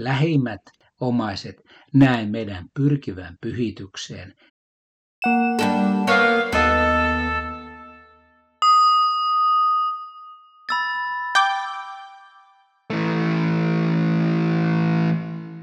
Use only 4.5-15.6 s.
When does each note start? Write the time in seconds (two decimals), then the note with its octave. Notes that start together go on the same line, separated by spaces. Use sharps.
5.22 A#3 F#5 E7
5.59 G3 D4 A4
6.07 A#3 B3 C#5 F5
6.52 D#2 B3 A4 D#5
8.62 D#6
10.69 B5 E6 A6
11.35 G5 D6 G6
12.90 E3 A3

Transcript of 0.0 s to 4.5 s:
lähimmät omaiset näe meidän pyrkivän pyhitykseen